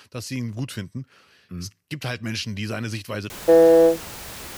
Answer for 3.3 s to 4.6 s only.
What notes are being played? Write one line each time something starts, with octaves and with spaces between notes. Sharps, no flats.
E3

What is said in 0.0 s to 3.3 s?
dass sie ihn gut finden. Mhm. Es gibt halt Menschen, die seine Sichtweise